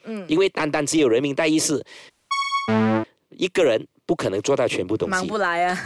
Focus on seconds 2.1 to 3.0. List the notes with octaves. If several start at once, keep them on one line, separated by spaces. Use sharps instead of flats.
C#6
A2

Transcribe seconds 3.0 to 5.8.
一个人。不可能做到全部东西，忙不来啊。